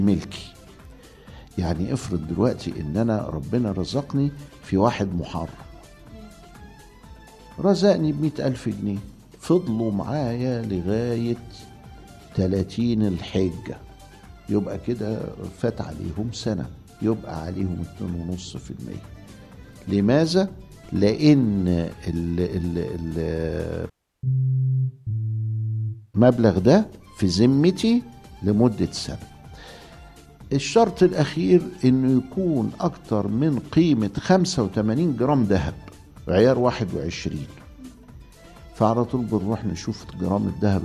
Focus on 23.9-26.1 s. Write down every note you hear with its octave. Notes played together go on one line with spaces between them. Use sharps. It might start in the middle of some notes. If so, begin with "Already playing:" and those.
C3
A2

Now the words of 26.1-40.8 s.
المبلغ ده في ذمتي لمدة سنة. الشرط الأخير إنه يكون أكتر من قيمة 85 جرام ذهب عيار 21 فعلى طول بنروح نشوف جرام الذهب